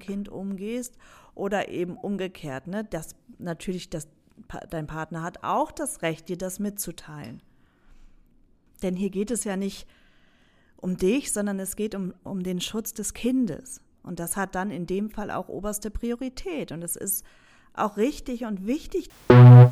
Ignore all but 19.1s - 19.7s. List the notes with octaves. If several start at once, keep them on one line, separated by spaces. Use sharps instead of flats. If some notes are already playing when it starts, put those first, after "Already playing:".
B2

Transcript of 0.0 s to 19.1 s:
Kind umgehst oder eben umgekehrt, ne? Das natürlich das dein Partner hat auch das Recht, dir das mitzuteilen. Denn hier geht es ja nicht um dich, sondern es geht um, um den Schutz des Kindes. Und das hat dann in dem Fall auch oberste Priorität. Und es ist auch richtig und wichtig,